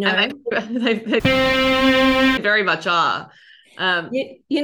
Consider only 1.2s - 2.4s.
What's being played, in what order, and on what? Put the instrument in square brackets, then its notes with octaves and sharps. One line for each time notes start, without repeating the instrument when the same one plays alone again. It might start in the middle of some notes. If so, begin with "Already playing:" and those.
[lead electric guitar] C4